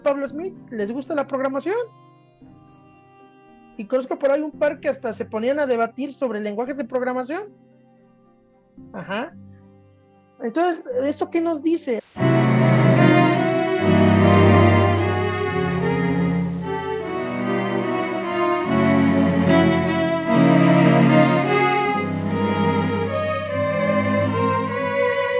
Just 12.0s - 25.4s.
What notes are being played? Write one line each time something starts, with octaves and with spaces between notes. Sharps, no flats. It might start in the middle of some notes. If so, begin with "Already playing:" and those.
C3 D#3 F#3 A3 E4 F#4
E4
D#4 F4
E4 F#4
G2 E3 G3 A#3 D#4
F4 G4
F#4 G#4
F2 C#3 F3
G#4 A#4
G4 A4
B2 G3 B3 D#4 E4 F#4
F4 G4
E4 F#4
D#4 F4
F#2 C#3 F3 A3 C#4 E4 F#4
E4 F#4
E4
C#3 F3 A#3 D#4 E4
D#4 F4
F#4 G#4
G2 E3 G#3 C4
G#4 A#4
C#5 D#5
G#2 E3 G#3 C4 C5 D5
A#4 C5
B4 C#5